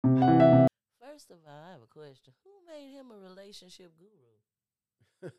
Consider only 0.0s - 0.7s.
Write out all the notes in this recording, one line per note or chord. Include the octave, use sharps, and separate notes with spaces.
C3
F#5
E3
E5
C3